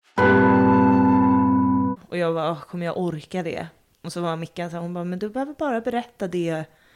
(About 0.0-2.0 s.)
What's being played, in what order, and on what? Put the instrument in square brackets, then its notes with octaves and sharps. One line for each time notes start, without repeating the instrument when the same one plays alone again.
[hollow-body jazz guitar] G2 A#2 [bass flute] C4 [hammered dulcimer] B4 [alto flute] A5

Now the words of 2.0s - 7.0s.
Och jag bara, oh, kommer jag orka det? Och så var Mickan så här, hon bara, men du behöver bara berätta det,